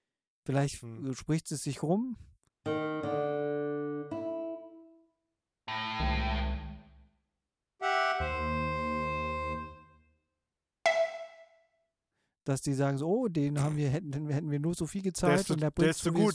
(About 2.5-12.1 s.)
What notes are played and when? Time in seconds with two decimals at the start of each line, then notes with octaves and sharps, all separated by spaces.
2.66 D#3
3.03 D3
4.11 E4
5.68 A2
6.00 C2 D#3 G#3
7.82 G4 E5 F#5
8.20 D#2 C5
10.86 E5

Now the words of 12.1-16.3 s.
Dass die sagen so, oh, den haben wir, hätten, hätten wir nur so viel gezahlt so- und der der bringt ist so gut.